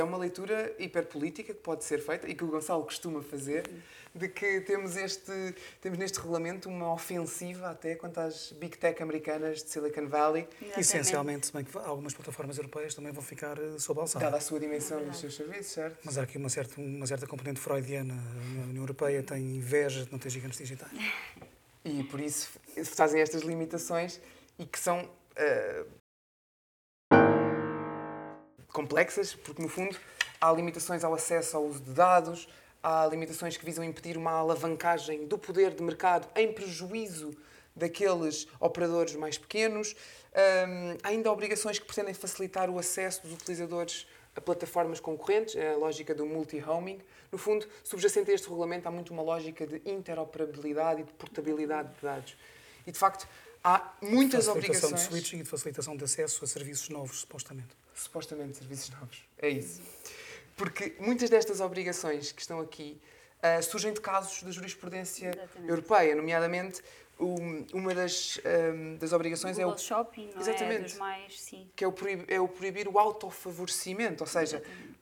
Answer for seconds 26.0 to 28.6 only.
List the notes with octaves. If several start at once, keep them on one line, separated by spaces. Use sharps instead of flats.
G#1 A2 A#3 G5 F#6